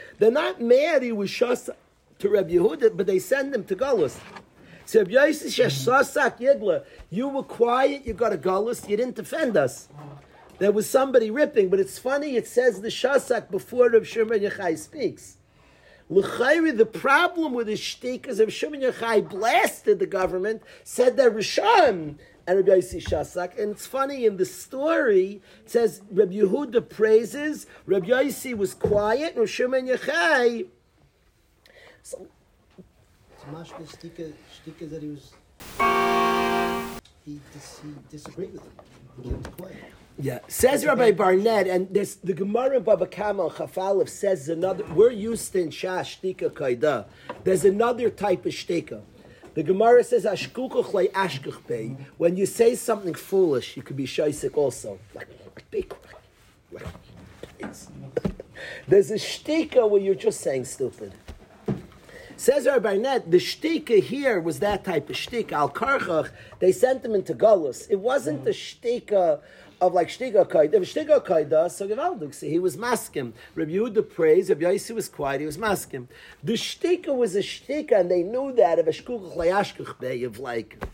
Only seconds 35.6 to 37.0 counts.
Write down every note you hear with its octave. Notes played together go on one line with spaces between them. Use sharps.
F3 A#3 G4 C#6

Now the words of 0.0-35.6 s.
They're not mad he was Shasak to Reb Yehuda, but they send him to Gullus. You were quiet, you got a Gullus, you didn't defend us. There was somebody ripping, but it's funny, it says the Shasak before Reb Shimon Yochai speaks. L'chayri, the problem with his shtick is Reb Shimon Yochai blasted the government, said they're Rishon, and Reb Yossi Shasak. And it's funny, in the story, it says Reb Yehuda praises, Reb Yossi was quiet, and Reb Shimon Yochai So shtika that he was,